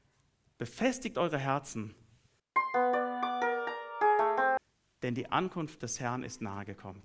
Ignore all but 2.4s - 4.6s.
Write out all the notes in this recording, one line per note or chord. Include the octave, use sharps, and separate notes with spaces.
C6
B3
D5
D6
A#4
A#5
G#4
A3
C4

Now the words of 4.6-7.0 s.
denn die Ankunft des Herrn ist nahe gekommen.